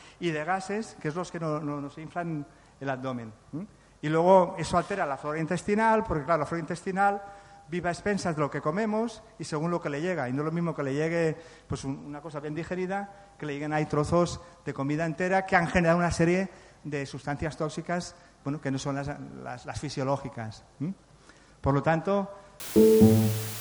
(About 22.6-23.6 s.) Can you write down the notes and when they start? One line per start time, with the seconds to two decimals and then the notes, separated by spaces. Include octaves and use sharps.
22.76 A3
23.01 A2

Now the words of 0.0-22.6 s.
y de gases, que es los que nos inflan el abdomen. Y luego eso altera la flora intestinal, porque claro, la flora intestinal viva a expensas de lo que comemos y según lo que le llega. Y no es lo mismo que le llegue pues una cosa bien digerida, que le lleguen ahí trozos de comida entera que han generado una serie de sustancias tóxicas bueno, que no son las, fisiológicas. Por lo tanto,